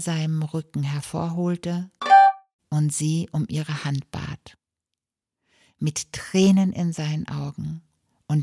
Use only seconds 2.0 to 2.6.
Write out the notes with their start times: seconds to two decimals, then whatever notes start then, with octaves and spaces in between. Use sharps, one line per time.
2.02 D6
2.06 D5
2.10 G5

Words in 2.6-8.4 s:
und sie um ihre Hand bat. Mit Tränen in seinen Augen und